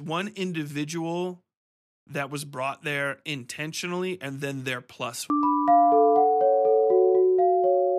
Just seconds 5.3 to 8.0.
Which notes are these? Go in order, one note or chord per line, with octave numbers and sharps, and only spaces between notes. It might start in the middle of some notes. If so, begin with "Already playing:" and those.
Already playing: D4 D6
B5
F5
A4
F#5
C#5
A4
F#4
F#4
F5
C#5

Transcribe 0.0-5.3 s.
one individual that was brought there intentionally and then their plus